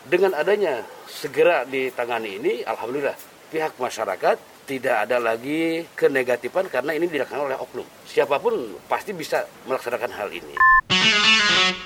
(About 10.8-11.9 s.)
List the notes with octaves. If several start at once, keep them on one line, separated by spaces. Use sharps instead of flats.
F#3
A3
G#3
A3
G#3
F3
F#3